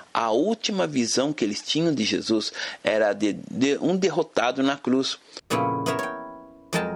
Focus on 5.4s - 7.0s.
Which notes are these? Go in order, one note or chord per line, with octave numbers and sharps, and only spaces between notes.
F2 A#2 C#3 B3 C#4 E4
B3 E4 A#4 C#5 E5 A#5
C#5 G5
F2 F#3 G#3 A#4 G5 A5